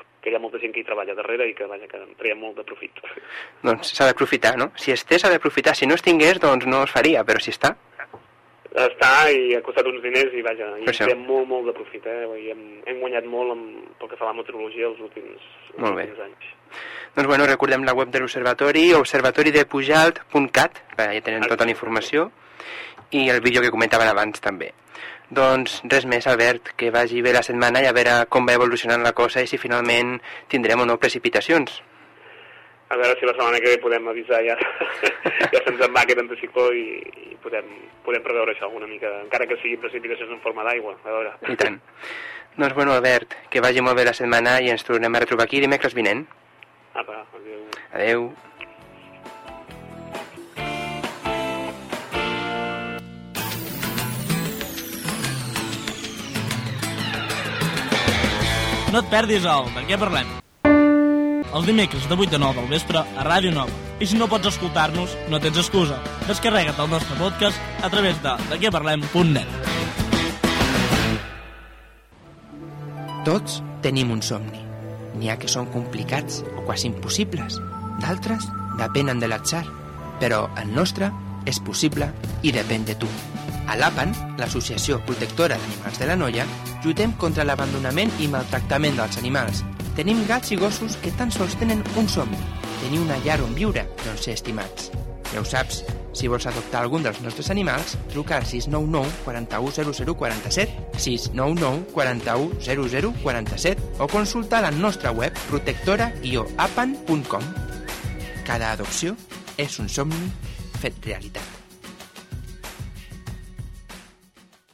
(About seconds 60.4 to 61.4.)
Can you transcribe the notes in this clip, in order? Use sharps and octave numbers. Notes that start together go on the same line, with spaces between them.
D4